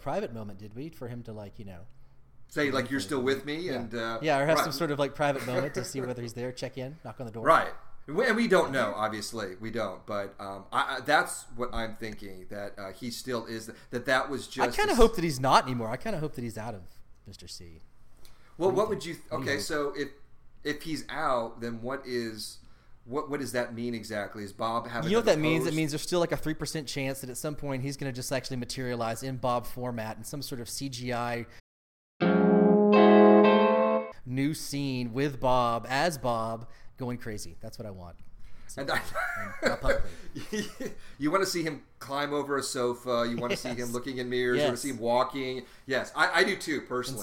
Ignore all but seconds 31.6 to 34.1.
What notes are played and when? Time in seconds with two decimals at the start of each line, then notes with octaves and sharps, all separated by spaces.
32.22 F#2 F3 G#3
32.93 E4 F#4 C5
33.44 A3 C5